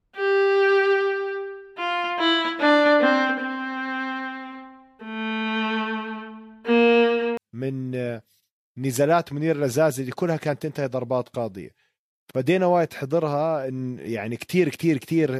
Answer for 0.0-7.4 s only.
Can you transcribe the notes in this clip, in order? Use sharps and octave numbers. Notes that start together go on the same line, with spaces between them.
G4
F4
E4
D4
C4
C4
A3
A#3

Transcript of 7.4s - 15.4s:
من آه، نزالات منير لزاز اللي كلها كانت تنتهي ضربات قاضية. فدينا وايت حضرها يعني كتير كتير كتير